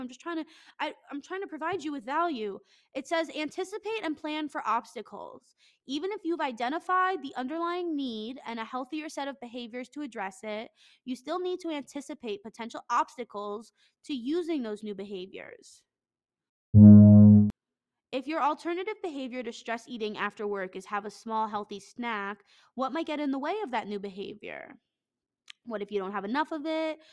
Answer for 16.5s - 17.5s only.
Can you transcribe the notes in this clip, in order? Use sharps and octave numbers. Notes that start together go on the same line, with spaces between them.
G#2